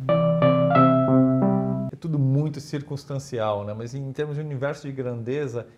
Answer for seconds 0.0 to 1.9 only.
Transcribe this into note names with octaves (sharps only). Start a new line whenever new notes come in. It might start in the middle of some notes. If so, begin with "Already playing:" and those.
Already playing: C3
E3 D5
C3 D5
F5
C3 E5
C3
G3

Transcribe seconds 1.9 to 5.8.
é tudo muito circunstancial, né, mas em termos de universo de grandeza,